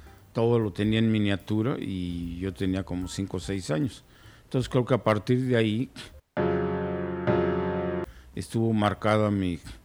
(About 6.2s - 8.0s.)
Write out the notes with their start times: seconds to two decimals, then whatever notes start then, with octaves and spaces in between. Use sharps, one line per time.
6.37 F2 C#3 F#3
7.27 F2 C#3 F#3